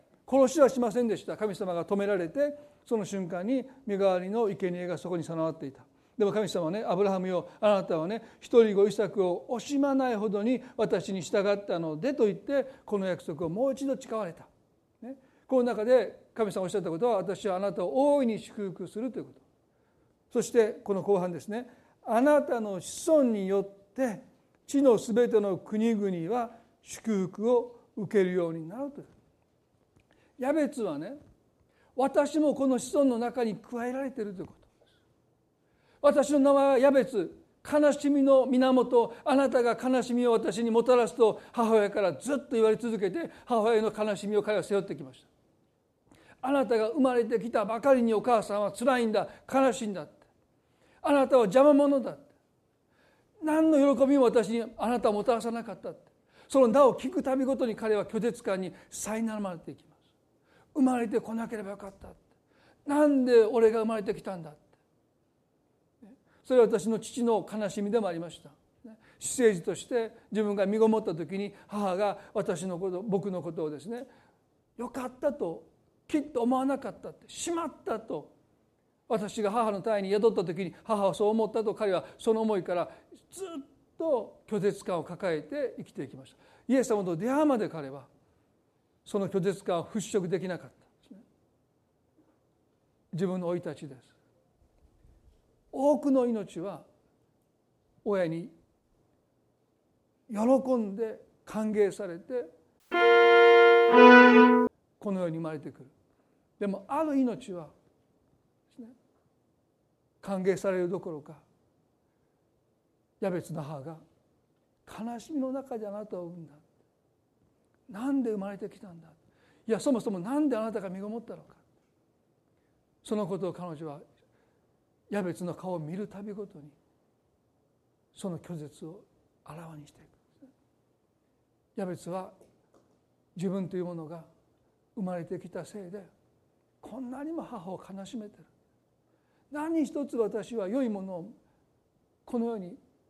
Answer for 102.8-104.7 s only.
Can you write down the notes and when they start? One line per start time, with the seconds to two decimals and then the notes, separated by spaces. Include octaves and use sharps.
102.93 F4 A#4
103.91 B3 A4 B4